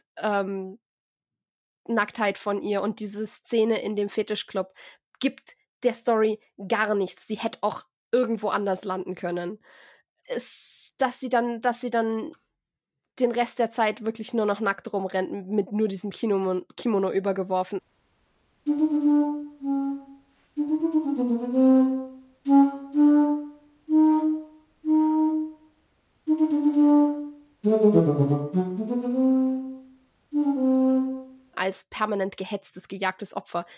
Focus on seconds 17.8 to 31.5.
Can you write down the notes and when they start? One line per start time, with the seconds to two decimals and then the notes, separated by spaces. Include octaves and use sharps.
18.67 D4
18.79 D#4
18.91 D4
19.02 D4
19.61 C#4
20.57 D4
20.69 D#4
20.81 E4
20.92 D#4
21.04 C#4
21.16 B3
21.28 A#3
21.40 B3
21.52 C4
22.47 C#4
22.94 D4
23.89 D#4
24.85 D#4
26.27 D#4
26.39 D#4
26.51 D4
26.63 D4
26.75 D4
27.64 G#3
27.69 A3
27.81 G#3
27.93 E3
28.05 D3
28.17 C#3
28.29 D3
28.53 F#3
28.77 A3
28.88 B3
29.00 B3
29.12 C4
30.33 D4
30.44 C#4
30.55 C4